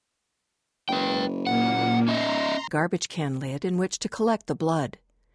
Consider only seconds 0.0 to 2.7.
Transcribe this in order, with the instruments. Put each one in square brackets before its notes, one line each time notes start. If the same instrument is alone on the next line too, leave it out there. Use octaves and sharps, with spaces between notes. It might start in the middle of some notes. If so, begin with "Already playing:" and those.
[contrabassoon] F#1 [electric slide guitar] B4 G5
[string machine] A#2 A#3 [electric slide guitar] F#5
[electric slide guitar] C#4 D#5 E5 [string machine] A#5 C6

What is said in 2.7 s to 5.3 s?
garbage can lid in which to collect the blood,